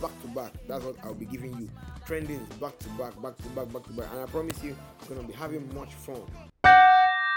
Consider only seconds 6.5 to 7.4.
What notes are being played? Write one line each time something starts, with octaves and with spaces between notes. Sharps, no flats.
F#5 D6 G6 A#6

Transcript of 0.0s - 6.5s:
back to back. That's what I'll be giving you. Trendings back to back, back to back, back to back, and I promise you, you're gonna be having much fun